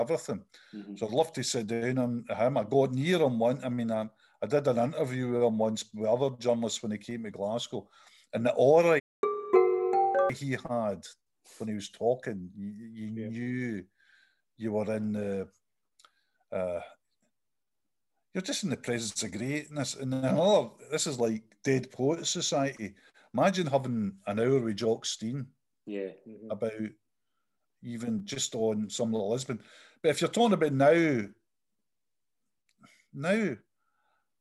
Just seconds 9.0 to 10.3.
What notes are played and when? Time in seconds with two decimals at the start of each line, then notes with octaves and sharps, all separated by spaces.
9.23 G#4
9.53 F#4 G#4 A#4 F#5
9.93 G5
10.15 C#5 D6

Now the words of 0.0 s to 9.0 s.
everything. Mhm. So I'd love to sit down on him. I got near him once. I mean, I, I did an interview with him once with other journalists when he came to Glasgow, and the aura